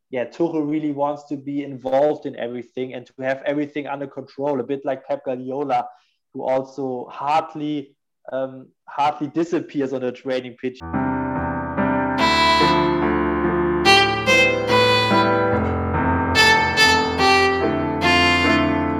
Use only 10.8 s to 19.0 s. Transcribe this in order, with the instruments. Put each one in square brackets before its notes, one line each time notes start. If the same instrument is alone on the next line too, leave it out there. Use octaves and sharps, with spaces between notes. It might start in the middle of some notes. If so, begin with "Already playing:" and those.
Already playing: [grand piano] E2
C3 G3 D4
E2
C3 G3 D4
[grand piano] D2 [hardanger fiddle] E4
[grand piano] D3 F3
D2
D3 F3
[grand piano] A2 [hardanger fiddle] G4
[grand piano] G3 B3 E4 [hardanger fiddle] C5
[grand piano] A2 [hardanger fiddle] B4
[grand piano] G3 B3 E4
F1
E2 C3
[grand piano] F1 [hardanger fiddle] A4
[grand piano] E2 C3 [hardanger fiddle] A4
[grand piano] F2 [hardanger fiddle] G4
[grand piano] D3 A3 E4
[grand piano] F2 [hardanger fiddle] F4
[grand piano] D3 A3 E4